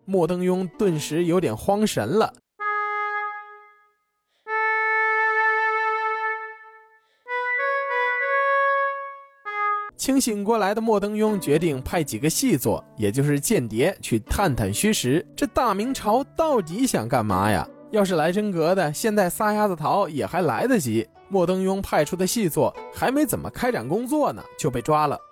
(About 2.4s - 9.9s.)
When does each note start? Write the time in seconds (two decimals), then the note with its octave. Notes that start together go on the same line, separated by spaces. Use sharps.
2.61 G#4
4.48 A4
7.28 B4
7.59 C#5
7.90 B4
8.22 C#5
9.46 G#4